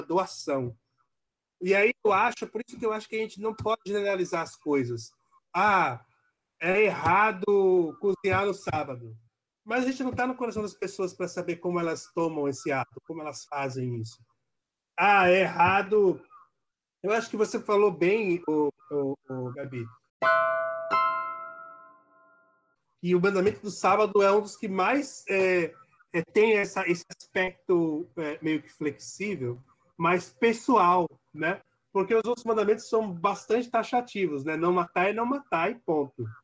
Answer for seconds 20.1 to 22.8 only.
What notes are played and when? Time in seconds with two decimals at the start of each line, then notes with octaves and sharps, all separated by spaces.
20.22 E5 C6 D6 E6 F#6
20.91 C6 E6 F6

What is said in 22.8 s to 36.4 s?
que o mandamento do sábado é um dos que mais é, é, tem essa, esse aspecto é, meio que flexível, mas pessoal, né? porque os outros mandamentos são bastante taxativos, né? Não matar é não matar e ponto.